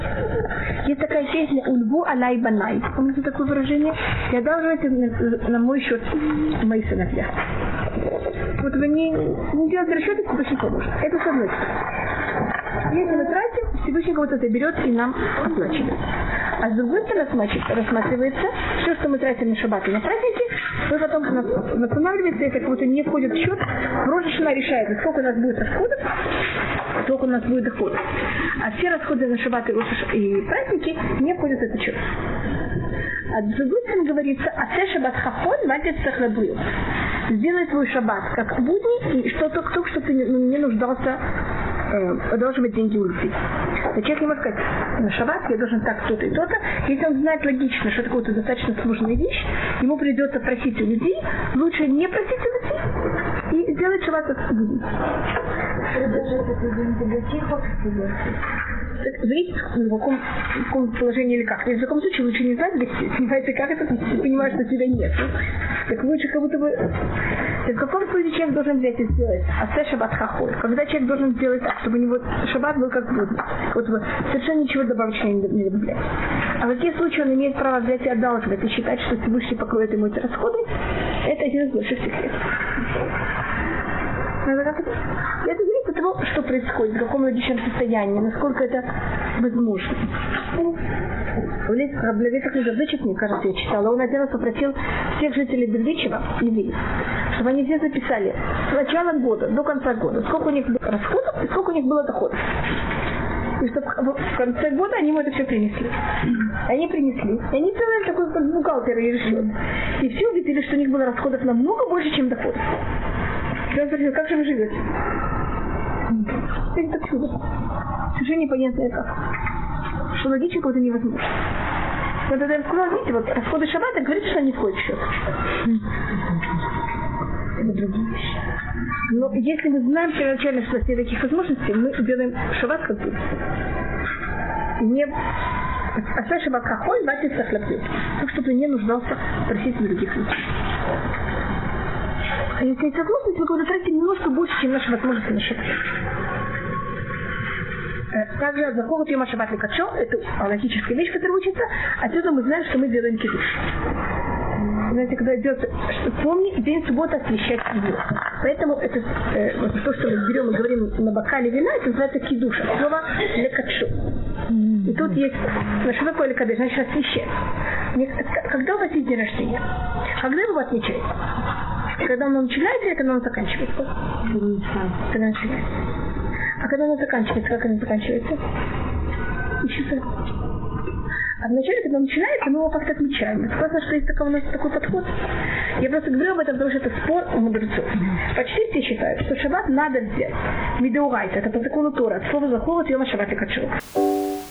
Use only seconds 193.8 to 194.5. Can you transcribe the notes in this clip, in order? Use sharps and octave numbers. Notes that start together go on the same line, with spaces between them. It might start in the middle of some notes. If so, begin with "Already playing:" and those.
D4 G4 B4 D5 F#5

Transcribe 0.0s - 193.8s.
Есть такая песня «Ульбу алай банай». Помните такое выражение? Я должна на, на мой счет мои сыновья. Вот вы не, не делаете расчеты, Всевышний поможет. Это с одной стороны. Если мы тратим, Всевышний кого-то это берет и нам оплачивает. А с другой стороны рассматривается, все, что мы тратим на шаббат и на праздники, мы потом восстанавливается, это как будто не входит в счет. Рожешина решает, сколько у нас будет расходов, сколько у нас будет доходов. А все расходы на шаббат и праздники не входят в этот счет. А с другой стороны говорится, а ты шаббат хахон вадит сахрабрил. Сделай твой шаббат как будни, и что только, только что ты не нуждался э, должен быть деньги у людей. Но человек не может сказать, на шаббат я должен так, то-то и то-то. Если он знает логично, что это какая-то достаточно сложная вещь, ему придется просить у людей, лучше не просить у людей и сделать шаббат как будни. Зависит, в каком, в каком положении или как. в таком случае лучше не знать, где снимается как это, ты понимаешь, что тебя нет. Так лучше как будто бы... Так в каком случае человек должен взять и сделать? А шаббат хахоль. Когда человек должен сделать так, чтобы у него шаббат был как будто. Вот совершенно ничего добавить не, добавлять. А в таких случаях он имеет право взять и одалживать и считать, что Всевышний покроет ему эти расходы. Это один из больших секретов. Это зависит от того, что происходит, в каком логичном состоянии, насколько это возможно. В Раблевитах Лизавдычев, мне кажется, я читала, он один раз попросил всех жителей Бердичева, евреев, чтобы они все записали с начала года до конца года, сколько у них было расходов и сколько у них было доходов. И чтобы в конце года они ему это все принесли. Они принесли. И они целый такой как бухгалтер и решил. И все увидели, что у них было расходов намного больше, чем доходов. Он спросил, как же вы живете? Это так чудо. Совершенно непонятно как. Что логично кого-то невозможно. Но тогда я сказал, видите, вот расходы шаббата говорит, что они входят в. Это другие вещи. Но если мы знаем первоначально, что у нас нет таких возможностей, мы делаем шаббат как будет. Не а шаббат какой, батится хлопьет. Так, чтобы не нуждался просить других людей. А если есть возможность, мы кого-то тратим немножко больше, чем наши возможности на шаббат. Э, также от Захова Йома Шаббат Лекачо, это логическая вещь, которая учится, отсюда мы знаем, что мы делаем кидуш. Знаете, когда идет, помни, день суббота освещать ее. Поэтому это э, вот то, что мы берем и говорим на бокале вина, это называется кидуш, от слова лекачу. И тут есть, на что такое лекадыш, значит освещать. Когда у вас есть день рождения? Когда вы его отмечаете? Когда он начинается или когда он заканчивается? Когда начинается. А когда она заканчивается, как она заканчивается? Ищется. А вначале, когда начинается, мы его как-то отмечаем. Согласна, что есть такой у нас такой подход. Я просто говорю об этом, потому что это спор у мудрецов. Почти все считают, что шаббат надо взять. Медеурайта, это по закону Тора, от слова заховать йома шаббат и качу.